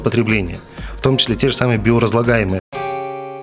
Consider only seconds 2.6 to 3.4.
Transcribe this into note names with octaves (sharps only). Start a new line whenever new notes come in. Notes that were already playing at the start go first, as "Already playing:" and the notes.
C#3 G4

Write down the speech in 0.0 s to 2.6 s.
потребления в том числе те же самые биоразлагаемые